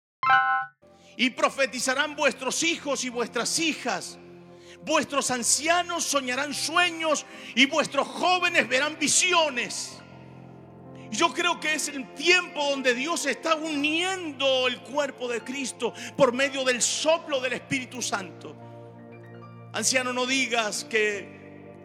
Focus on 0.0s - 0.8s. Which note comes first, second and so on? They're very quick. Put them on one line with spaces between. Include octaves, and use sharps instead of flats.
C6 E6 G5 F#6